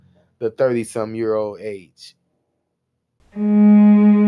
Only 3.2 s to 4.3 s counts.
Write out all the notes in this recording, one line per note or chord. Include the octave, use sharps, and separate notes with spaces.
G#3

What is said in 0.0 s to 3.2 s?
the 30 some year old age.